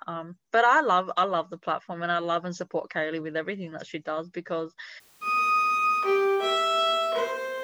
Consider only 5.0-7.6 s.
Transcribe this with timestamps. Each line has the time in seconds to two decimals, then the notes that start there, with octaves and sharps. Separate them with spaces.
5.23 D#6
6.05 G4
6.42 E5
7.14 C5